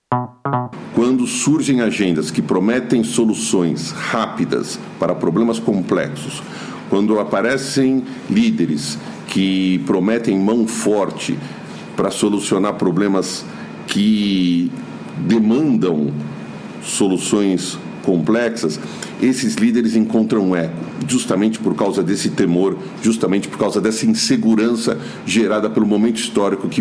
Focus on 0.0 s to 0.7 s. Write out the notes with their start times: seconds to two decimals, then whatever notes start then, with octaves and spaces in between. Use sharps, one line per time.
0.12 B2
0.45 C#3
0.53 B2